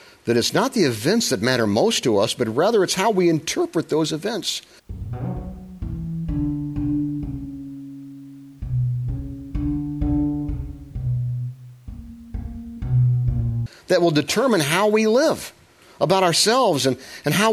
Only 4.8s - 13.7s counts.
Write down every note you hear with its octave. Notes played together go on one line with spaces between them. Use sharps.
F#2
A#2
B2
F#3
F#3
E3
D3
D3
C#3
B2
C#3
D3
D3
C#3
B2
A#3
A#3
B2
A#2